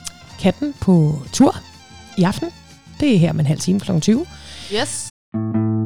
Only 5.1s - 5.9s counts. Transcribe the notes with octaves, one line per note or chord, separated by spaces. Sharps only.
A2
A2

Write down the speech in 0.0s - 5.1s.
Katten på tur, i aften. Det er her med en halv time kl. 20 Yes.